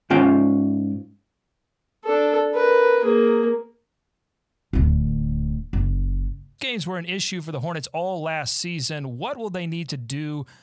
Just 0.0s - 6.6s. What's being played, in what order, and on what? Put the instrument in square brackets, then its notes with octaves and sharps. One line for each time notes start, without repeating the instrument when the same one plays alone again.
[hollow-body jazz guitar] G#2 C#4 F4 G5
[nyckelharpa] D4 A4
A#4 B4
A#3 G#4
[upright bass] D1 D2
F#1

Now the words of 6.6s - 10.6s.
games were an issue for the Hornets all last season. What will they need to do